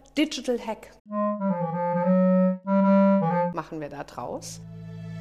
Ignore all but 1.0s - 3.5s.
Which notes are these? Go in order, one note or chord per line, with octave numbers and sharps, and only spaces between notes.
G#3
G3
F3
E3
F3
F3
F#3
G3
G3
E3
F3